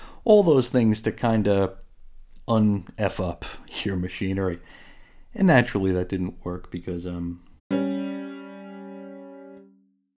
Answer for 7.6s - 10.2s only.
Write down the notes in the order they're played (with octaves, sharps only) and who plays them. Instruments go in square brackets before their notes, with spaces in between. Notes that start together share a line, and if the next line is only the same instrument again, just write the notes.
[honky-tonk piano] G3 C#4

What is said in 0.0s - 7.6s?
all those things to kind of un f up your machinery. And naturally, that didn't work because um,